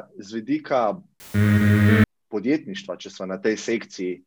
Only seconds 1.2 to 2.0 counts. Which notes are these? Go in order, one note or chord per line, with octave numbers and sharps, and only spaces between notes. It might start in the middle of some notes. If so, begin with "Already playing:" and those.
G#2
G#2
A3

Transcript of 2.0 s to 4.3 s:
podjetništva, če smo na tej sekciji.